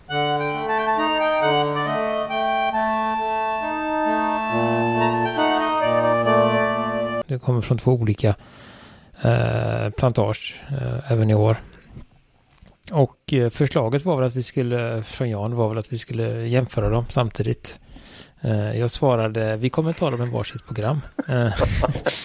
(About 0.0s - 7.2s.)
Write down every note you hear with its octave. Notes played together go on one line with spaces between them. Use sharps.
D3 F#5
G5
A3
A5
G5
A5
D#4 A#5
G5
D3 F#5
D5
A3 D#5
A3 G5
A3 A5
A3
D#4
A3
A#2
A3
A#5
A5
G5
D#4 F#5
D#5
A#2 D5
D5
A3 D5
A#2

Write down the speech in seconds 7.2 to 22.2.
Det kommer från två olika uh, plantage uh, även i år. Och förslaget var väl att vi skulle, från Jan var väl att vi skulle jämföra dem samtidigt. jag svarade, vi kommer ta dem i varsitt program.